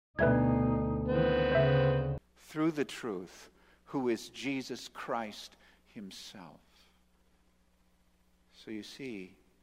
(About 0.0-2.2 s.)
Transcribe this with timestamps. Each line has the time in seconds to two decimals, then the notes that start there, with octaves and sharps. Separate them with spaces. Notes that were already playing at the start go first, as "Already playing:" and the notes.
0.19 D2 B2 D#4 B4 E5 G#6
1.08 D#3 E3 B3 C4
1.52 C#3 C5 E5